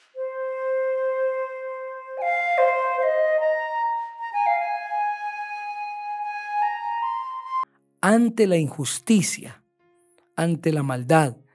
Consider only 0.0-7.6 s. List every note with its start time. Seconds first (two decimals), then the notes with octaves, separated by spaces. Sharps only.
0.16 C5
2.18 G#5
2.22 F5
2.58 C5
3.00 F5
3.03 D#5
3.40 A#5
4.20 A#5
4.33 G#5
4.46 F5
4.59 G#5
6.22 G#5
6.62 A#5
7.03 C6
7.43 C6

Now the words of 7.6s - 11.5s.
ante la injusticia, ante la maldad,